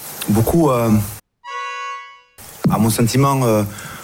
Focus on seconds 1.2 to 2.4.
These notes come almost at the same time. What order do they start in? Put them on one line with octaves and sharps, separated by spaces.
B5 C#5 B4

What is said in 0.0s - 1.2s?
Beaucoup, euh,